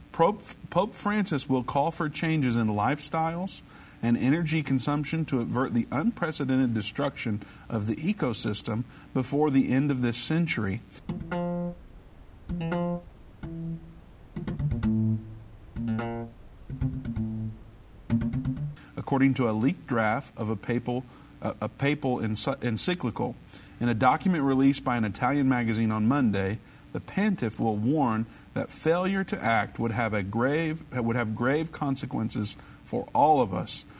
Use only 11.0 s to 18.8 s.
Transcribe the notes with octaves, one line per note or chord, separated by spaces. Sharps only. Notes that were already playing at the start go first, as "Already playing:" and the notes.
F3
E3
F3
F3
E3
F3
E3
F3
F3
D3
A#2
A2
A#2
A2
A#2
C3
C3
C3
A#2
A2
A#2
A#2
C3
C3
D3